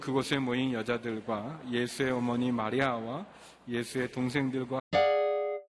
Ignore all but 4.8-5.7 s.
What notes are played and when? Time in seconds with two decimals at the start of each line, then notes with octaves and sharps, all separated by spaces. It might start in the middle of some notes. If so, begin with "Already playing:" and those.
4.93 G#4 D5 F5 F#5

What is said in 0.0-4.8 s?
그곳에 모인 여자들과 예수의 어머니 마리아와 예수의 동생들과